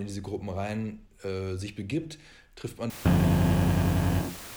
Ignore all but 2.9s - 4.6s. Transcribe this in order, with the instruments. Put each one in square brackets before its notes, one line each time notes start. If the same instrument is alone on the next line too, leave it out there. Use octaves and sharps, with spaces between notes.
[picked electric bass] G1 F2